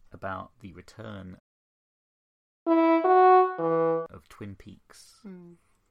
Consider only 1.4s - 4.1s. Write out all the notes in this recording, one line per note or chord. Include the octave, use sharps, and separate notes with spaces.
E4
F#4
E3